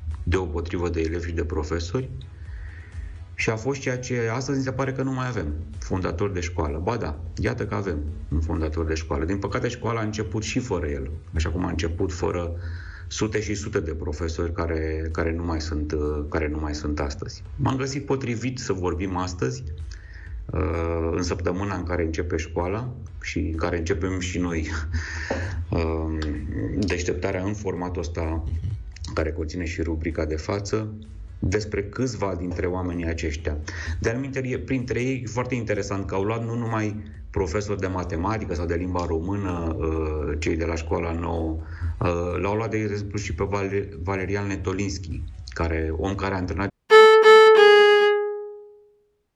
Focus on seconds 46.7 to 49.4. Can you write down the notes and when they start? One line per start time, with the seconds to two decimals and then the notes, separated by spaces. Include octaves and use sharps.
46.90 A4
47.24 A4
47.56 G#4